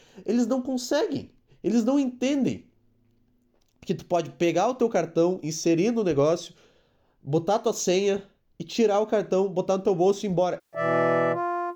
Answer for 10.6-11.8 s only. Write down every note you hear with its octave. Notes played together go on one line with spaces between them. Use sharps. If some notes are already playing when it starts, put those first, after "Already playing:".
B2 E3 D5 E5
F4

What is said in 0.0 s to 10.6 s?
eles não conseguem. Eles não entendem. Que tu pode pegar o teu cartão, inserir no negócio, botar tua senha, e tirar o cartão, botar no teu bolso e ir embora.